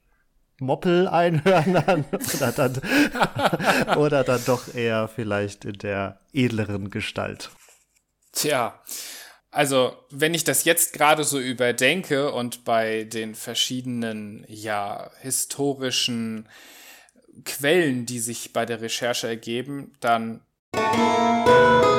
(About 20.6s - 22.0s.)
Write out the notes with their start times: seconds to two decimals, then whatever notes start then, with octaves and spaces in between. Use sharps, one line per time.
20.74 A3 F#4
20.93 A#3 E4
21.46 D#2 C3 B4
21.83 G#4